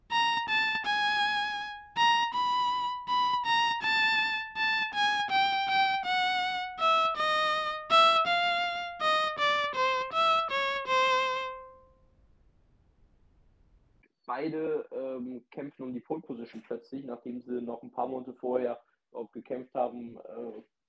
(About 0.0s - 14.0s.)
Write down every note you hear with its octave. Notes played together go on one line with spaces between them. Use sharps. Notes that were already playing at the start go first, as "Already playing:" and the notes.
A#5
A5
G#5
A#5
B5
B5
A#5
A5
A5
G#5
G5
G5
F#5
E5
D#5
E5
F5
D#5
D5
C5
E5
C#5
C5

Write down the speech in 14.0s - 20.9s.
beide ähm, kämpfen um die Pole Position plötzlich, nachdem sie noch ein paar Monate vorher gekämpft haben, äh,